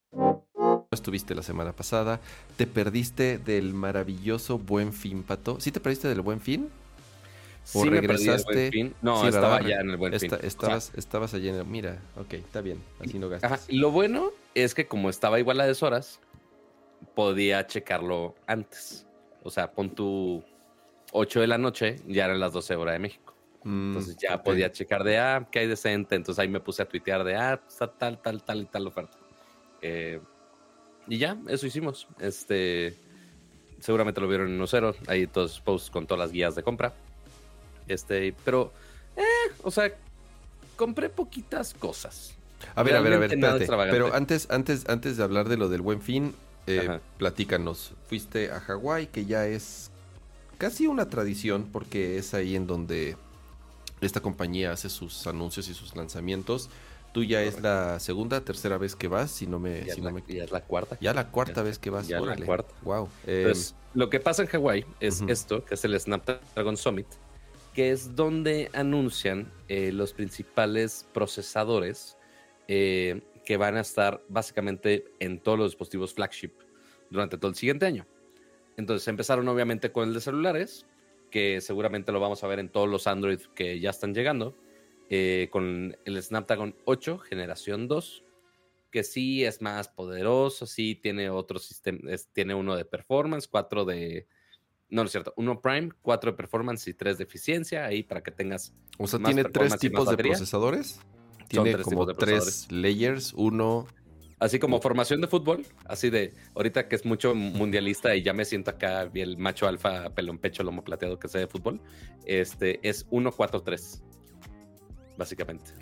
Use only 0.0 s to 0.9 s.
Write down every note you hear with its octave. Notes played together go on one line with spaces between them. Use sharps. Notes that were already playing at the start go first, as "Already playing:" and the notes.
G2 D#3 G3 C4
F3 A#3 F4 G#4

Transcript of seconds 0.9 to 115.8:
estuviste la semana pasada. Te perdiste del maravilloso Buen Fin, Pato. ¿Sí te perdiste del Buen Fin? ¿O sí regresaste? fin. No, estaba ya en el Buen Fin. Estabas, estabas allí en el... Mira, ok, está bien. Así no gastas. Lo bueno es que como estaba igual a deshoras, podía checarlo antes. O sea, pon tu 8 de la noche, ya eran las 12 horas de México. Mm, Entonces ya podía checar de, ah, ¿qué hay decente? Entonces ahí me puse a tuitear de, ah, está tal, tal, tal y tal oferta. Eh, y ya, eso hicimos. Este, seguramente lo vieron en Nocero. Ahí todos posts con todas las guías de compra. Este, pero, eh, o sea, compré poquitas cosas. A ver, a ver, a ver, espérate. Pero antes, antes, antes de hablar de lo del buen fin, eh, platícanos. Fuiste a Hawái, que ya es casi una tradición, porque es ahí en donde esta compañía hace sus anuncios y sus lanzamientos. Tú ya es la segunda, tercera vez que vas, si no me... Ya, si no me... es la cuarta. Ya la cuarta vez que vas. Ya la cuarta. Wow. Pues, lo que pasa en Hawái es esto, que es el Snapdragon Summit, que es donde anuncian eh, los principales procesadores eh, que van a estar básicamente en todos los dispositivos flagship durante todo el siguiente año. Entonces empezaron obviamente con el de celulares, que seguramente lo vamos a ver en todos los Android que ya están llegando eh, con el Snapdragon 8 generación 2, que sí es más poderoso, sí tiene otro sistema, tiene uno de performance, cuatro de... No, no es cierto, uno Prime, cuatro de performance y tres de eficiencia, ahí para que tengas... O sea, tiene tres tipos de procesadores. Tiene como tres layers, uno... Así como formación de fútbol, así de ahorita que es mucho mundialista y ya me siento acá el macho alfa, pelón pecho, lomo plateado que sé de fútbol, este es 143 básicamente.